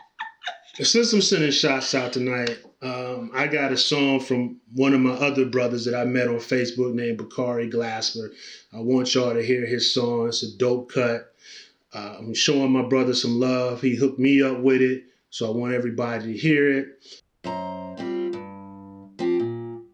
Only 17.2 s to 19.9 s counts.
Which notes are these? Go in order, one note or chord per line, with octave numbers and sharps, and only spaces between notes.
F#2 C5 A#5
G3 C4 F4
G2
F3 C4 G4
A#2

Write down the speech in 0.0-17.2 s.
since I'm sending shots out tonight, um, I got a song from one of my other brothers that I met on Facebook named Bakari Glasper. I want y'all to hear his song. It's a dope cut. Uh, I'm showing my brother some love. He hooked me up with it, so I want everybody to hear it.